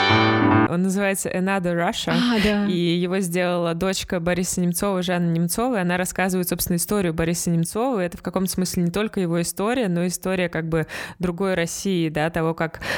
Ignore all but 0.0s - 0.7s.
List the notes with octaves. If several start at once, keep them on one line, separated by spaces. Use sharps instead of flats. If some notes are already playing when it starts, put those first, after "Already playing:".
Already playing: G2 F#4 A4 D5 G5
A2
G2
A2